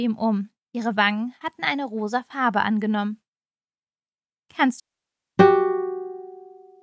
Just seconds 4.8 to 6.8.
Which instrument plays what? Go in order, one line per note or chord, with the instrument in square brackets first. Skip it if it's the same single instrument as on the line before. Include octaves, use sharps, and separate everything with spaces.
[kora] F#4 G4 G5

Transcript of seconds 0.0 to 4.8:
ihm um. Ihre Wangen hatten eine rosa Farbe angenommen. Kannst